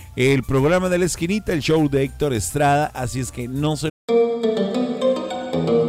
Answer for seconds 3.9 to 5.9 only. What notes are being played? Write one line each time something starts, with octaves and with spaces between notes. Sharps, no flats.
A#3
A3
G3
B3
C5
D#4
F#5
E2
A#2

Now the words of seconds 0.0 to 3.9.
el programa de la esquinita, el show de Héctor Estrada, así es que no se